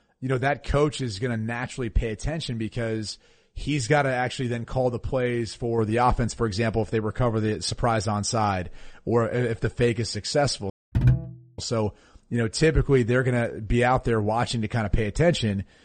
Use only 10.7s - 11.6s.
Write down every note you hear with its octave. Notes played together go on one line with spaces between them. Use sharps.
A2
B2
E3